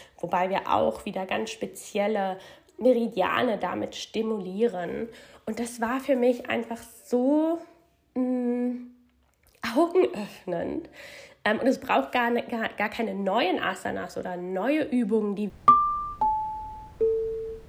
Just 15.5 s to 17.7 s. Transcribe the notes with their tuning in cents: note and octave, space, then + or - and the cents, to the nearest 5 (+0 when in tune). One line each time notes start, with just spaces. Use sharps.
D6 +15
A5 -30
A4 +25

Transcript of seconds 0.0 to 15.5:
wobei wir auch wieder ganz spezielle Meridiane damit stimulieren. Und das war für mich einfach so mh, mm, augenöffnend. Ähm, und es braucht gar, ne, gar, gar keine neuen Asanas oder neue Übungen, die